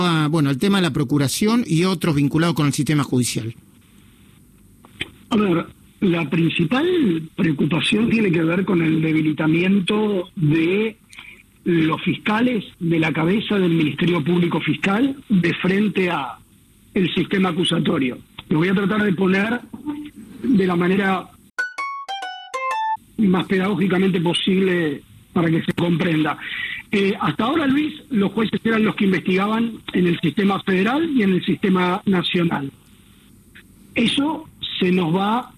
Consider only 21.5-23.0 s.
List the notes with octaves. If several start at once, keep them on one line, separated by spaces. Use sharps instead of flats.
F#6
C#6
G5
F#5
C5
A5